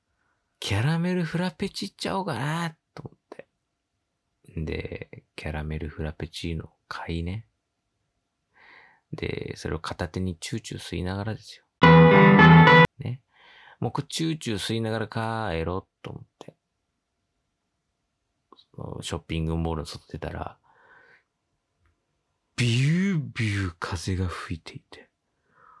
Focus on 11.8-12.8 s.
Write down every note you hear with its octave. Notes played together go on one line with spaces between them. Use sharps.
E2 B4
D3 G3
E2 A4
D3 B4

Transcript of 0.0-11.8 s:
キャラメルフラペチっちゃおうかなと思って。で、キャラメルフラペチーノ買いね。で、それを片手にチューチュー吸いながらですよ。